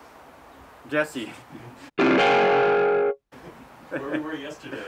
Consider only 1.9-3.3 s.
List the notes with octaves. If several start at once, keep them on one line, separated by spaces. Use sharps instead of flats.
C4 D4 E4 F4 G4
G#4 A#4 C#5 F5 G5 G#5